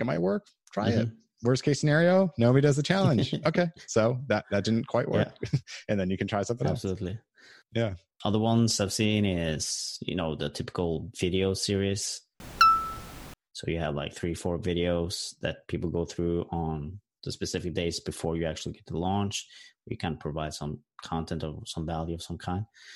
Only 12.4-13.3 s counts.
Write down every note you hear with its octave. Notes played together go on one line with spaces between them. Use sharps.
E6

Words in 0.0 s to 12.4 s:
might work try mm-hmm. it worst case scenario nobody does the challenge okay so that that didn't quite work yeah. and then you can try something absolutely else. yeah other ones i've seen is you know the typical video series